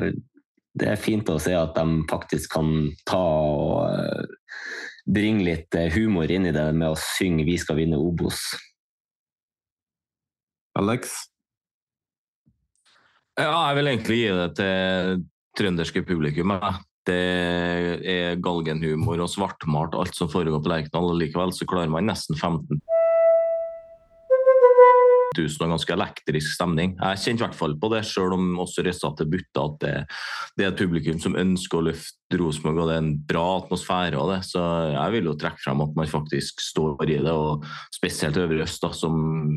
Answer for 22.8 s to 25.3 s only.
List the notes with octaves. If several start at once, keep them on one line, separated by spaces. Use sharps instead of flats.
E5
C5
C5
B4
B4